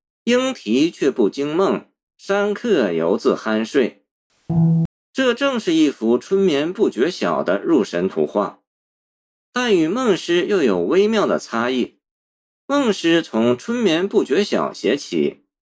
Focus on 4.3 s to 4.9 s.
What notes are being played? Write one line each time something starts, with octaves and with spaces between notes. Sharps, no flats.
E3